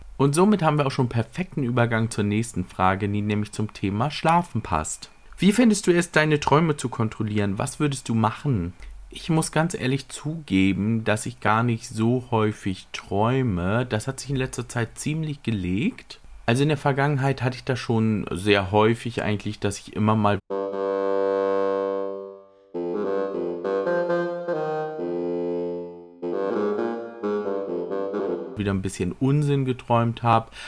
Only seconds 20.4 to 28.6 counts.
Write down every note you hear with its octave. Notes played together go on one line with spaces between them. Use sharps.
G2
G2
F2
G#2
G2
F2
G2
F3
F3
F3
D#3
F2
F2
G2
A#2
G#2
A#2
G#2
G2
F2
G2
G#2
G2
F2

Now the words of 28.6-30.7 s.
wieder ein bisschen Unsinn geträumt habe.